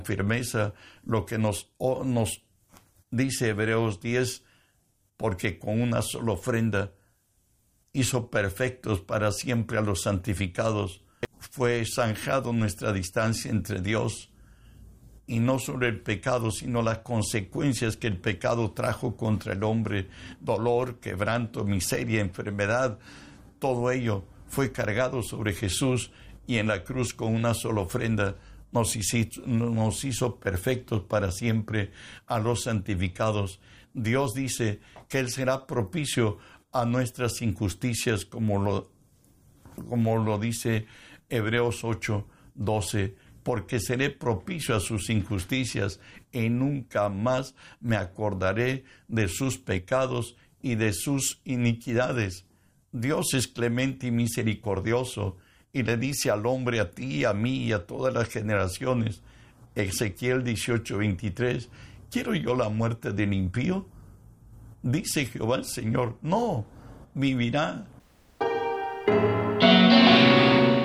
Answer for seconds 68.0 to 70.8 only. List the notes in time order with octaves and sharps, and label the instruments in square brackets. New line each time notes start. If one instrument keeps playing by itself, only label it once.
[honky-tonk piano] G4 A#4 G5
[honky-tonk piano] A1 F#2 [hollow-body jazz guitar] G#4 E5
[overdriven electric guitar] F#3 [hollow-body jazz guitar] A#3 B3 [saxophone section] F#4 [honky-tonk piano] E5 C7
[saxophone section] D2 A#2 C#5 [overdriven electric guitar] C4
[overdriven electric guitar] C3 F#3 [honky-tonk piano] F#5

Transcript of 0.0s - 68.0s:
firmeza lo que nos, nos dice Hebreos 10, porque con una sola ofrenda hizo perfectos para siempre a los santificados fue zanjado nuestra distancia entre Dios y no solo el pecado, sino las consecuencias que el pecado trajo contra el hombre, dolor, quebranto, miseria, enfermedad, todo ello fue cargado sobre Jesús y en la cruz con una sola ofrenda nos hizo, nos hizo perfectos para siempre a los santificados. Dios dice que Él será propicio a nuestras injusticias, como lo, como lo dice Hebreos 8, 12 porque seré propicio a sus injusticias y nunca más me acordaré de sus pecados y de sus iniquidades. Dios es clemente y misericordioso y le dice al hombre, a ti, a mí y a todas las generaciones, Ezequiel 18, 23, ¿quiero yo la muerte del impío? Dice Jehová el Señor, no, vivirá